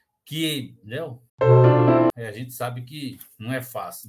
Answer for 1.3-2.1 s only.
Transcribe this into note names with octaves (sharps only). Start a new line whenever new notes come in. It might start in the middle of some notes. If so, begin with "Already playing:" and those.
B2 A4 C5
D4 F4
C4 E4